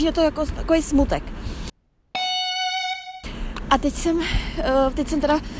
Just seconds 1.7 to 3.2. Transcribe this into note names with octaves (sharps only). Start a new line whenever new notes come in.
F#5